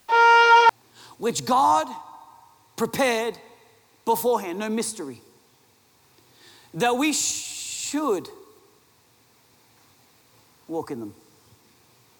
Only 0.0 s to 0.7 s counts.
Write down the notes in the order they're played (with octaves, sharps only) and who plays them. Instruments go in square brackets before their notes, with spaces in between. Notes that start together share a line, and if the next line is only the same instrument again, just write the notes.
[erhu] A#4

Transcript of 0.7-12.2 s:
Which God prepared beforehand, no mystery. That we should walk in them.